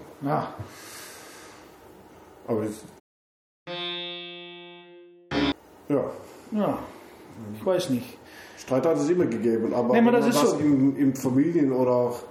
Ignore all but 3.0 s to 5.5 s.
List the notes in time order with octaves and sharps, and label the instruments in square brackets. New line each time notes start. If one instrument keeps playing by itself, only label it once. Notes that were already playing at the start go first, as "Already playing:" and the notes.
[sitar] F3
[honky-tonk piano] D2 C#3 [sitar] G2 F3